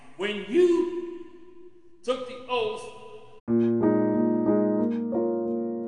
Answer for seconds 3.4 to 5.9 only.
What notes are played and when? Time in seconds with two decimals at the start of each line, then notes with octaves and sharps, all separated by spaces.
3.48 A#2
3.81 G#3 D#4
4.14 A#2
4.46 G#3 D#4
4.79 A#3
5.12 F4 A#4 C#5
5.45 A#3